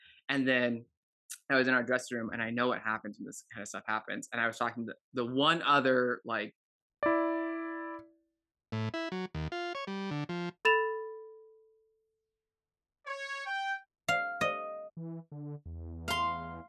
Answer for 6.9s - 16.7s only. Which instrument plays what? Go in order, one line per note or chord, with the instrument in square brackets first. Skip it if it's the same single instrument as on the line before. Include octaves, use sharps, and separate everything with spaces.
[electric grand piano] E4 D5
[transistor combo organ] A2
E4
F#3
D#2
F4
C#5
G3
D3
F3
[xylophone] A4 B5 A6 E7 F7
[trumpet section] C#5
G5
[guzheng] F5
D#5
[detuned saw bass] E3
D3
E2
[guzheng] F5 C6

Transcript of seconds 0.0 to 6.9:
And then I was in our dressing room, and I know what happens when this kind of stuff happens. And I was talking to the one other like